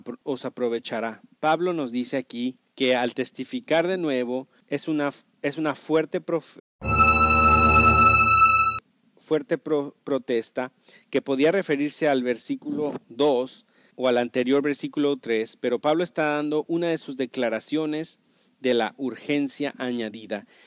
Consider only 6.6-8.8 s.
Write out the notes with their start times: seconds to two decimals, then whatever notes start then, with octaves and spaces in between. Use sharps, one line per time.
6.82 D#2 A2 E6